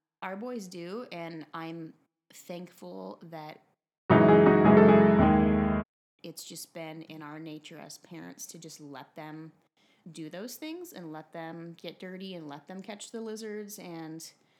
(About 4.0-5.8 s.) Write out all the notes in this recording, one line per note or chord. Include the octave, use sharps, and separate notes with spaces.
F#2 C#3 E3 G#3 D#4 F#4
E4 G#4
D#4 F#4
F#2 C#3 E3 G#3 G#4
A4
E4 G#4
D#2 D#3 G#3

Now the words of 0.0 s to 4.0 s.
our boys do and I'm thankful that